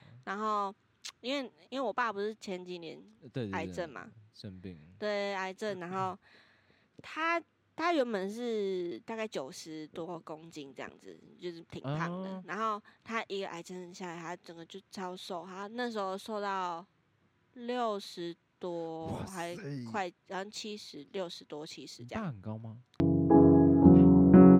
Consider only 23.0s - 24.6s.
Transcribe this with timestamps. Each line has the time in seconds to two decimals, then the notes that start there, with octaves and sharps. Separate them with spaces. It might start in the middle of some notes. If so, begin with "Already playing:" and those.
Already playing: F#2 C#3 E3
23.30 F#2 C#3 E3 G#4 G#5
23.82 E2 C#3 F#3
24.34 C#3 F#3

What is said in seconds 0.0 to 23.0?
然后，因为因为我爸不是前几年对对对，癌症嘛，生病，对癌症，然后他他原本是大概九十多公斤这样子，就是挺胖的。哦然后他一个癌症下来，他整个就超瘦，他那时候瘦到六十多，哇还塞快然后七十六十多七十这样，很高吗？